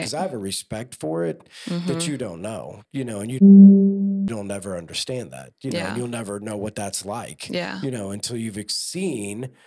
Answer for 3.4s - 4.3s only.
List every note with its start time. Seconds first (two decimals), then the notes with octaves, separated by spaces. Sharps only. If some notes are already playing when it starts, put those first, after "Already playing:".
Already playing: G3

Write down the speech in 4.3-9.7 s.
don't never understand that, you know, Yeah. and you'll never know what that's like, Yeah. you know, until you've seen